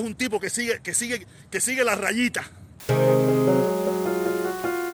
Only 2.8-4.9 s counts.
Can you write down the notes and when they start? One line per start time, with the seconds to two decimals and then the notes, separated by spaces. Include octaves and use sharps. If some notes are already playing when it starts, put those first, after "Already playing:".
2.89 C3 D#3 G#3
3.08 G#3
3.28 G#3
3.47 F#3
3.67 G#3
3.86 F#3
4.06 F4
4.26 F4
4.45 F#4
4.64 F4